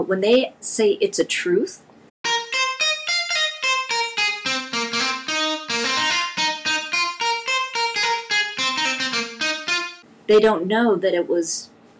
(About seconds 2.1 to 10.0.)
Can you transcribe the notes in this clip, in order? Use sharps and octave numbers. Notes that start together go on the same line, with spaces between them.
A#4
C5
D#5
F5
F5
D#5
C5
A#4
G#4
C4
A#3
A#3
C4
D#4
A#3
C4
D#4
F4
D#4
D#4
F4
A#4
C5
A#4
G#4
A#4
G#4
C4
D#4
C4
C4
A#3
D#4
F4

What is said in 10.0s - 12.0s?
they don't know that it was